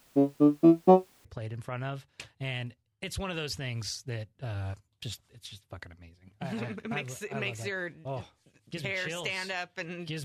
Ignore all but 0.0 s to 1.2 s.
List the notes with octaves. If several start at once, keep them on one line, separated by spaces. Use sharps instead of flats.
C#3
D3
E3
F#3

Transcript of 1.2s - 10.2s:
played in front of, and it's one of those things that uh, just it's just fucking amazing. I- I- It makes I- it makes your oh, gives hair stand up and Gives